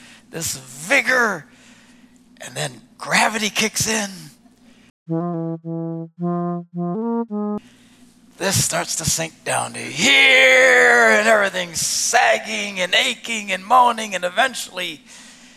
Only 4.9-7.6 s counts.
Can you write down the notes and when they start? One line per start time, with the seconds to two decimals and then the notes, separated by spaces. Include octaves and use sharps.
5.08 E3
5.20 F3
5.34 E3
5.64 E3
6.19 F3
6.74 F3
6.95 A3
7.02 A#3
7.30 G#3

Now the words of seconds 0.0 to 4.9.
this vigor, and then gravity kicks in.